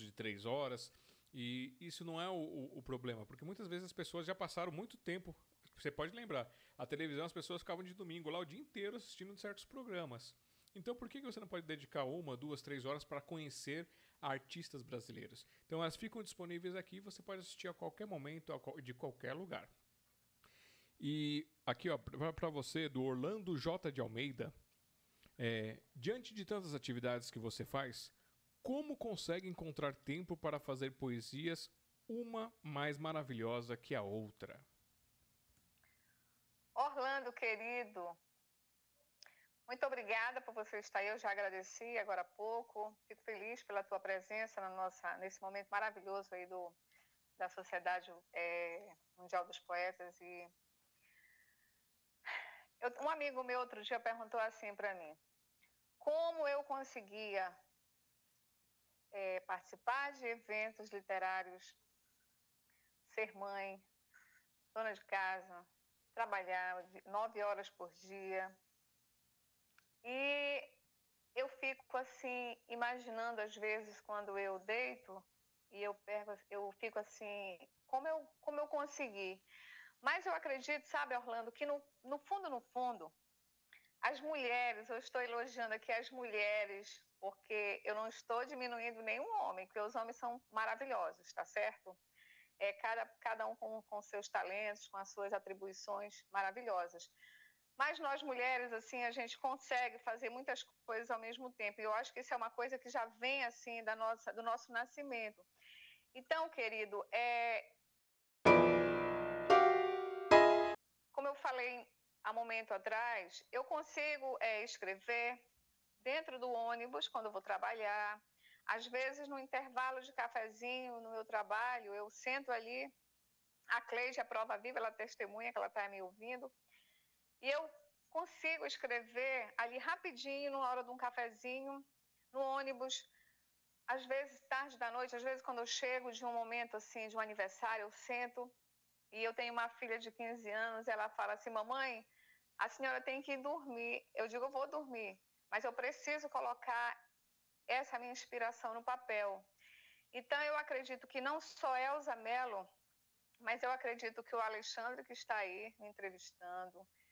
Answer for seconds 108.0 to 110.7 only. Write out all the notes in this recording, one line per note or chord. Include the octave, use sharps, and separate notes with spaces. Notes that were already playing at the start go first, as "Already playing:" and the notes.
B1 E3 F3 D5 B5 D7
F#4 G4 F5 D6
F4 G#4 D#5 E5 G#5 B5